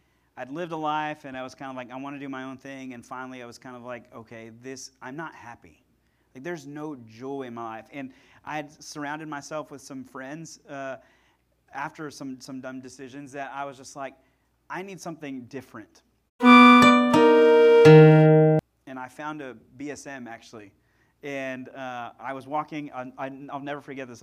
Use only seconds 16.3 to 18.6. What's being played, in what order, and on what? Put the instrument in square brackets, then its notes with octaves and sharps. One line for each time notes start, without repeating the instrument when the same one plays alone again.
[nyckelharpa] B3 D6
[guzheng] D5
[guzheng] D#4 [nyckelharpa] A#4
[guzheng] D#3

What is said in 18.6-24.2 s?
And I found a BSM actually. And uh, I was walking, I, will never forget this.